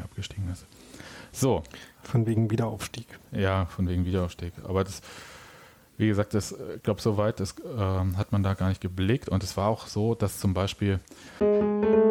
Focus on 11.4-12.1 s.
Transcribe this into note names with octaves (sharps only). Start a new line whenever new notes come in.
G#3
G#3
A3
A3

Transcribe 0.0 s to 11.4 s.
abgestiegen ist. So. Von wegen Wiederaufstieg. Ja, von wegen Wiederaufstieg. Aber das, wie gesagt, das, ich äh, glaube, soweit das, äh, hat man da gar nicht geblickt. Und es war auch so, dass zum Beispiel